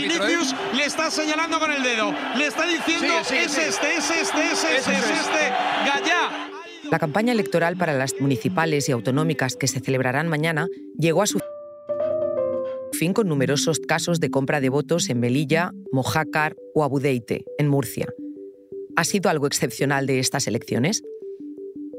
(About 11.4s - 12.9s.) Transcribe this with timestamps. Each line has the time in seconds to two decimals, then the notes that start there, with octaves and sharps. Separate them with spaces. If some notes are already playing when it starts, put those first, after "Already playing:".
Already playing: D5
11.89 D5
12.00 D#5
12.10 D#5
12.22 D5
12.37 C5
12.53 C5